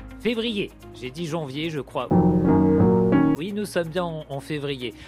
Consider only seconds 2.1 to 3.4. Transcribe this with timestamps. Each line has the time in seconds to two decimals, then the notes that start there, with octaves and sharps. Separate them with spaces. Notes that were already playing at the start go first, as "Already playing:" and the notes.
2.11 F1 F2 D#3 F#3
2.45 F#2 D#3 A#3 C#4
2.78 A#2 F#3 A#3
3.12 D#3 A#3 C#4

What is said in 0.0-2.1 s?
Février, j'ai dit janvier, je crois.